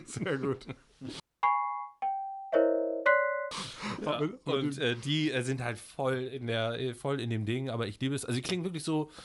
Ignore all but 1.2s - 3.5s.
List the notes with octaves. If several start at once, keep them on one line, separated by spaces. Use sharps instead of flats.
G#5 B5 C#6 C7
G5
E4 A#4 C5 C#5 D#5 E5
C#5 D5 C6 F#6 B6 C7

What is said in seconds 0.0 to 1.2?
Sehr gut.